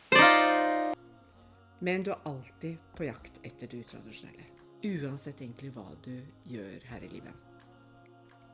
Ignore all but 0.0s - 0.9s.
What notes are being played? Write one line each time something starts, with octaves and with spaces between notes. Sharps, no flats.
D#4 F4 C5 D5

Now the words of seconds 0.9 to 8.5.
Men du er alltid på jakt etter det utradisjonelle. Uansett egentlig hva du gjør her i livet.